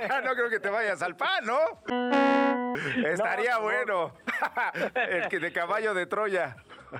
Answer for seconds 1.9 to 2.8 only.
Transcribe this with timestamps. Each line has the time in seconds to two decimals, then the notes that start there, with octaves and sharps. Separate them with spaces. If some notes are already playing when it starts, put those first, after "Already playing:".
Already playing: B3
2.12 C#4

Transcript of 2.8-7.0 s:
Estaría bueno. El que de caballo de Troya.